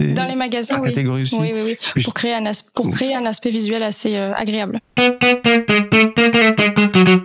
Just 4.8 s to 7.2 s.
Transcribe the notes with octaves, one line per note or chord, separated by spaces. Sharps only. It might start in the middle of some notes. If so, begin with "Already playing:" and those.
B3
B3
A#3
G#3
A3
A#3
A#3
A3
G#3
G#3
F#3
F#3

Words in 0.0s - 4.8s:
Dans les magasins, par oui. catégorie aussi. Oui, oui, oui. Pour créer un as- pour créer un aspect visuel assez euh, agréable.